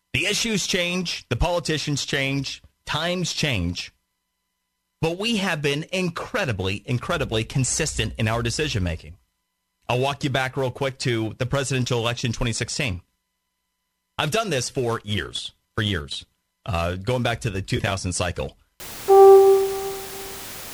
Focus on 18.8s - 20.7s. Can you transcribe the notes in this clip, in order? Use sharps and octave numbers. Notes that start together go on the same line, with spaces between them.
G4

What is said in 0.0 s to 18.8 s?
The issues change, the politicians change, times change, but we have been incredibly, incredibly consistent in our decision making. I'll walk you back real quick to the presidential election 2016. I've done this for years, for years, uh, going back to the 2000 cycle,